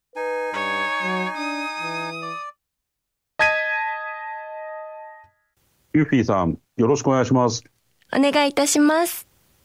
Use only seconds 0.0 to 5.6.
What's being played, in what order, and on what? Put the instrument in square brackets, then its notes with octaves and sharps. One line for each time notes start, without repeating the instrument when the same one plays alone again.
[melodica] D#4 G#5 [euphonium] B4
[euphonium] G2 [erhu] C#5
[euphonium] F#3
[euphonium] D4 [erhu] D#6
[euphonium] E3
[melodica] D5
[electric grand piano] D#5 A5 G#6 B6 D#7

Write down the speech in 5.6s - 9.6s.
ユーフィーさん、よろしくお願いします。お願いいたします。